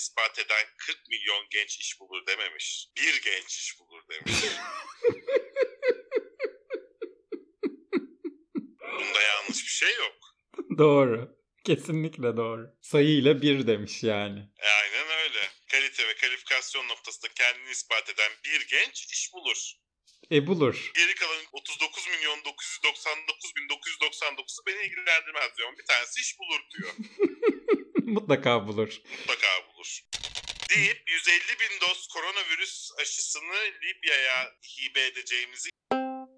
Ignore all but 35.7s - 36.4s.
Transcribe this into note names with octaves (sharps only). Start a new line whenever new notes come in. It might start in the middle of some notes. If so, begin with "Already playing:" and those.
C4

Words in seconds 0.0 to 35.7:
ispat eden 40 milyon genç iş bulur dememiş. Bir genç iş bulur demiş. Bunda yanlış bir şey yok. doğru. Kesinlikle doğru. Sayıyla bir demiş yani. E, aynen öyle. Kalite ve kalifikasyon noktasında kendini ispat eden bir genç iş bulur. E bulur. Geri kalan 39 milyon 999 bin 999'u beni ilgilendirmez diyor. Bir tanesi iş bulur diyor. Mutlaka bulur. Mutlaka bulur. Deyip 150 bin doz koronavirüs aşısını Libya'ya hibe edeceğimizi,